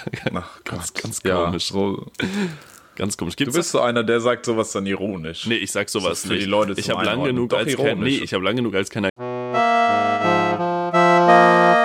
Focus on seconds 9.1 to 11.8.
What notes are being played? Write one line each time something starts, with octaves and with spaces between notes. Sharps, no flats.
B2
A#3 E5
G#2
F3
F3
F3 E5
A#3 D#5